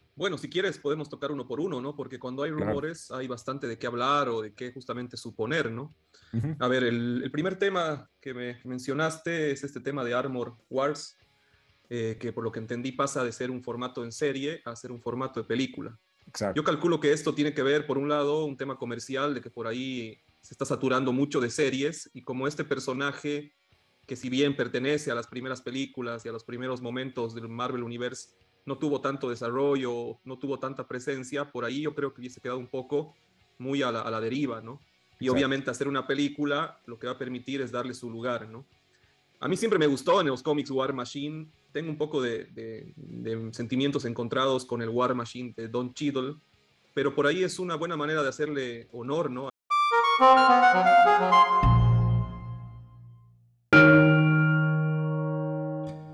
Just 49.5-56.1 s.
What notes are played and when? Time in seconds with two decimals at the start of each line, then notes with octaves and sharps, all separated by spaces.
49.71 D6
49.92 A#4
50.04 C#6
50.20 C4
50.37 F6
50.48 B3
50.62 F#5
50.73 F#3
50.85 F5
51.06 G#4
51.19 F#3
51.32 C6
51.63 A#1
53.73 D#3 C#5 F6 D7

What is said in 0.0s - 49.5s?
Bueno, si quieres podemos tocar uno por uno, ¿no? Porque cuando hay rumores hay bastante de qué hablar o de qué justamente suponer, ¿no? A ver, el, primer tema que me mencionaste es este tema de Armor Wars, eh, que por lo que entendí pasa de ser un formato en serie a ser un formato de película. Exacto. Yo calculo que esto tiene que ver, por un lado, un tema comercial, de que por ahí se está saturando mucho de series y como este personaje que si bien pertenece a las primeras películas y a los primeros momentos del Marvel Universe, no tuvo tanto desarrollo, no tuvo tanta presencia, por ahí yo creo que hubiese quedado un poco muy a la, deriva, ¿no? Y obviamente hacer una película lo que va a permitir es darle su lugar, ¿no? A mí siempre me gustó en los cómics War Machine, tengo un poco de, de sentimientos encontrados con el War Machine de Don Cheadle, pero por ahí es una buena manera de hacerle honor, ¿no?